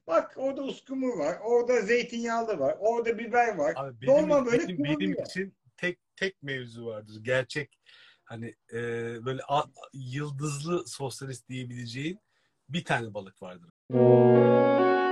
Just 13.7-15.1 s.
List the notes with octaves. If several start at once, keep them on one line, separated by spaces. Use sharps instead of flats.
B2 A#3
C#4
F#4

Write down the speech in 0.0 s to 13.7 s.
bak orada uskumru var. Orada zeytinyağlı var. Orada biber var. Abi benim, Dolma böyle benim, benim için tek tek mevzu vardır. Gerçek hani e, böyle a- yıldızlı sosyalist diyebileceğin bir tane balık vardır